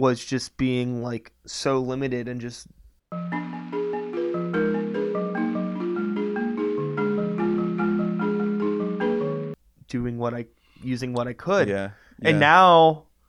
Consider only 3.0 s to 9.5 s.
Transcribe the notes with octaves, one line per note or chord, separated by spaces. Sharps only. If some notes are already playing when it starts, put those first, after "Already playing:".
F3
B3 D4
B3
D4 G#4
B3
F4 B4
F3
G#3 D#4 A#4
B3
D4 G#4 B4
F#3
A#3 D#4
F#3
D4 F4
G#3
D4 G#4
A#3
D#4 G#4
D3
G#3 D4 G#4
F3
G#3 B3 F4
F3
G#3 B3 F4
F3
G#3 D4 G#4
G#3
D#4 G#4
F#3
A#3 D4 G#4 B4
D#3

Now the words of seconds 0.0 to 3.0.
was just being like so limited and just